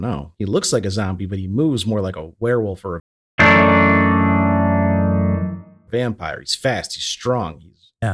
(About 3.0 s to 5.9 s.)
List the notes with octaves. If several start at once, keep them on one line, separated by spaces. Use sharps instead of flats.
F#2 E3 A3 D4 D#4